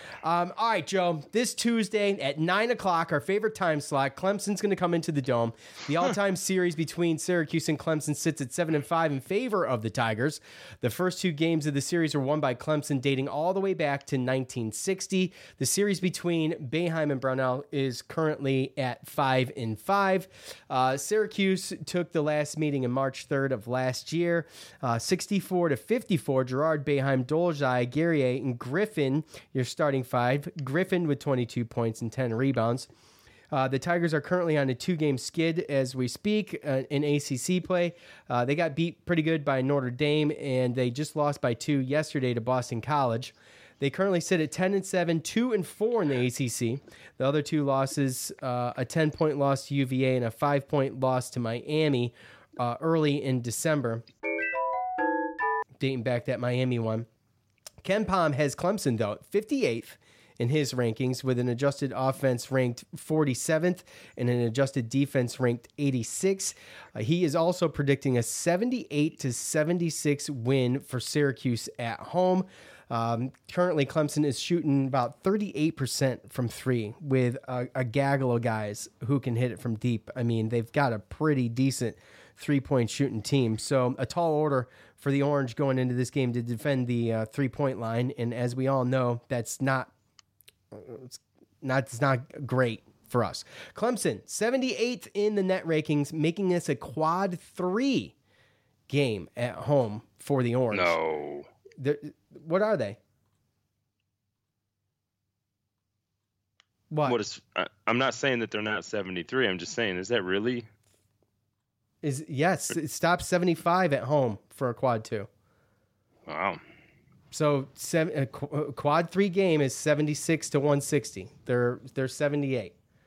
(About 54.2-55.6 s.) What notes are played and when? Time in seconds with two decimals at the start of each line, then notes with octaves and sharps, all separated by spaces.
54.23 E4 G#4 C5 D5 C#7 D7
54.38 G6 B6 E7
54.53 C5 E5 B5
54.73 F#5
54.98 D#4 E4 B4 C5 A5 G#6
55.39 A4 G#5 B5 A6